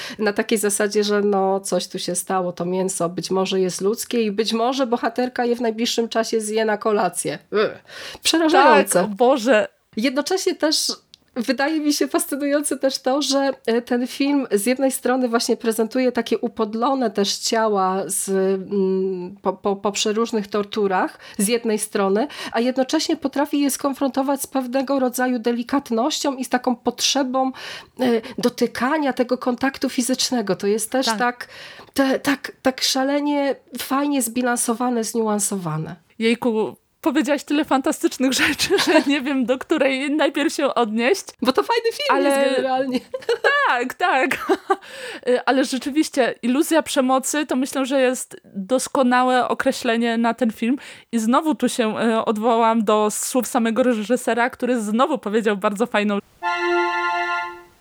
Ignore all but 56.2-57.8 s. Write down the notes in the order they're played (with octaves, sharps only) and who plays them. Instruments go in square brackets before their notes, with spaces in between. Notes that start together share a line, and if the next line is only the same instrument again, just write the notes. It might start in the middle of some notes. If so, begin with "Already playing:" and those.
[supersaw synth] F4 A5 C6 F6 B6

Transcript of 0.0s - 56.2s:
na takiej zasadzie, że no coś tu się stało, to mięso być może jest ludzkie i być może bohaterka je w najbliższym czasie zje na kolację. Przerażające. Tak, Boże. Jednocześnie też Wydaje mi się fascynujące też to, że e, ten film z jednej strony właśnie prezentuje takie upodlone też ciała z, mm, po, po, po przeróżnych torturach z jednej strony, a jednocześnie potrafi je skonfrontować z pewnego rodzaju delikatnością i z taką potrzebą e, dotykania tego kontaktu fizycznego. To jest też tak, tak, te, tak, tak szalenie fajnie zbilansowane, zniuansowane. Jejku, powiedziałaś tyle fantastycznych rzeczy, że nie wiem, do której najpierw się odnieść. Bo to fajny film ale... jest generalnie. Tak, tak. Ale rzeczywiście iluzja przemocy to myślę, że jest doskonałe określenie na ten film. I znowu tu się e, odwołam do słów samego reżysera, który znowu powiedział bardzo fajną